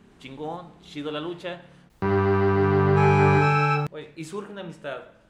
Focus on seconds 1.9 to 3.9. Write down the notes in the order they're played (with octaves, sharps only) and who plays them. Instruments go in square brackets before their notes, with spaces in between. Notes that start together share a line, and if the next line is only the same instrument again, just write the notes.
[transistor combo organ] G2
[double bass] D3
[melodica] A4 G5 G#5
[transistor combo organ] E6